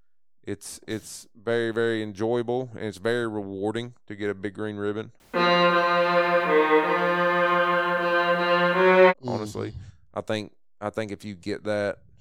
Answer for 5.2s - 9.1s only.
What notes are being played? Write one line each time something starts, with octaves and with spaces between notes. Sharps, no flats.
F3
F3
D#3
F3
F3
F3
F#3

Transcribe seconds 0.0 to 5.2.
It's it's very very enjoyable and it's very rewarding to get a big green ribbon.